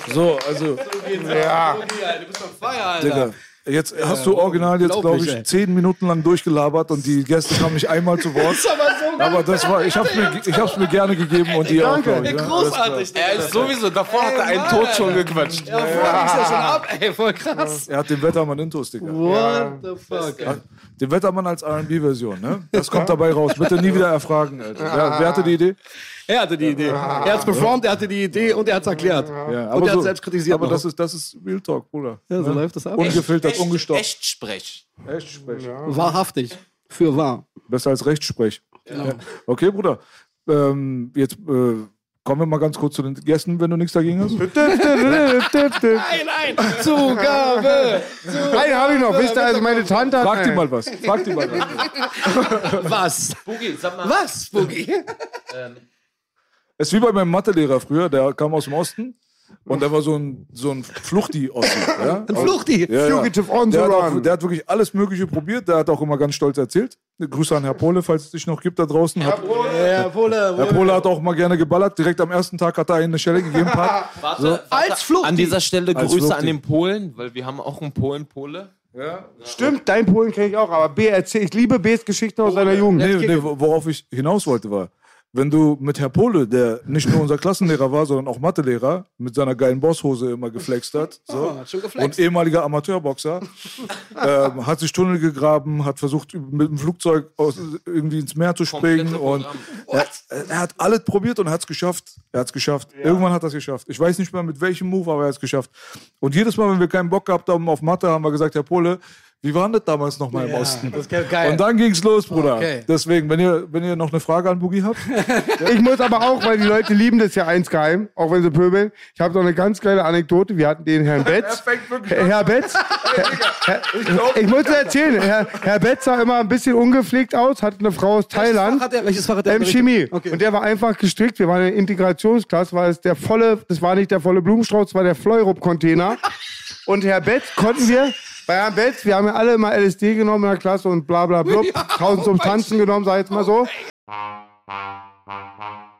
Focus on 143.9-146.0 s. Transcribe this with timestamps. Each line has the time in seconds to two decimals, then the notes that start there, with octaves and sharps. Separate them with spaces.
144.08 G#2
144.68 G2
145.28 G2
145.59 G#2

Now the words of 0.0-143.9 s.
So, also, Ja. Du bist am Feier, Alter. Digga. Jetzt hast du original jetzt, glaube ey. ich, zehn Minuten lang durchgelabert und die Gäste kamen nicht einmal zu Wort. Aber das war, ich hab's mir, ich hab's mir gerne gegeben und die auch, glaub ich. Ja. Großartig, Er ist sowieso, davor hat er einen Tod schon gequatscht. Ja, vorher ging's ja schon ab, ey, voll krass. Er hat den Wettermann Intus, Digga. What the fuck? Ja, Den Wettermann als R&B-Version, ne? Das kommt dabei raus. Bitte nie wieder erfragen, Alter. Wer, wer hatte die Idee? Er hatte die Idee. Er hat's performt, er hatte die Idee und er hat's erklärt. Ja, und er hat selbst kritisiert. Aber noch. das ist, das ist Real Talk, Bruder. ja, so läuft das ab. Ungefiltert, Echt, ungestoppt. echt sprech. Echt sprech. Wahrhaftig. Für wahr. Besser als Rechtssprech. Ja. Okay, Bruder. Ähm, jetzt äh, kommen wir mal ganz kurz zu den Gästen, wenn du nichts dagegen hast. Nein, nein. Zugabe. Einen habe ich noch. Wisst ihr, also meine Tante hat. Frag die mal was. Frag die mal was. Was? Boogie, sag mal. Was, Boogie? Es ist wie bei meinem Mathelehrer früher, der kam aus dem Osten und der war so ein, so ein Fluchti-Ossi. Ja? Ein Fluchti. Ja, ja. Fugitive on the Der hat, auch, der hat wirklich alles Mögliche probiert. Der hat auch immer ganz stolz erzählt. Grüße an Herr Pole, falls es dich noch gibt da draußen. Hat, Ja, Pole. Herr Pole hat auch mal gerne geballert. Direkt am ersten Tag hat er eine Stelle gegeben. Warte, So, warte, als Fluchti. An dieser Stelle Als Grüße Fluchti. an den Polen, weil wir haben auch einen Polen-Pole. Stimmt, dein Polen kenne ich auch, aber B erzähl, ich liebe Bs Geschichten aus seiner Jugend. Nee, nee, worauf ich hinaus wollte war, wenn du mit Herr Pole, der nicht nur unser Klassenlehrer war, sondern auch Mathelehrer, mit seiner geilen Bosshose immer geflext hat, so, Ah, hat schon geflext. und ehemaliger Amateurboxer, ähm, hat sich Tunnel gegraben, hat versucht, mit dem Flugzeug aus, irgendwie ins Meer zu springen und er, er hat alles probiert und hat es geschafft. Er hat es geschafft. Irgendwann hat er es geschafft. Ich weiß nicht mehr mit welchem Move, aber er hat es geschafft. Und jedes Mal, wenn wir keinen Bock gehabt haben auf Mathe, haben wir gesagt, Herr Pole, wie war denn das damals nochmal im Ja, Osten? das geil. Und dann ging's los, Bruder. Okay. Deswegen, wenn ihr, wenn ihr noch eine Frage an Boogie habt, Ich muss aber auch, weil die Leute lieben das ja eins geheim, auch wenn sie pöbeln. Ich habe noch eine ganz geile Anekdote. Wir hatten den Herrn Betz. Herr, Herr Betz. Herr, ich muss dir erzählen, Herr, Herr Betz sah immer ein bisschen ungepflegt aus, hatte eine Frau aus Thailand. Hat er, welches Fach hat er Ähm? Chemie. Okay. Und der war einfach gestrickt. Wir waren in der Integrationsklasse, war es der volle, das war nicht der volle Blumenstrauß, das war der Fleurup-Container. Und Herr Betz konnten wir, bei Herrn Betz, wir haben ja alle immer LSD genommen in der Klasse und bla bla bla, tausend zum Tanzen genommen, sag ich jetzt mal so.